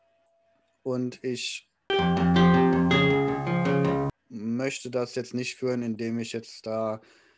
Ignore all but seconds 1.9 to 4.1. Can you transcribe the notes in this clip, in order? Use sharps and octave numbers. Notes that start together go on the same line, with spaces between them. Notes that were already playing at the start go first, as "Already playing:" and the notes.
Already playing: G4
F2
F2
F3 G4
C3
F2
C#3 G#4
C#2
C#2
F3
C#3
C#2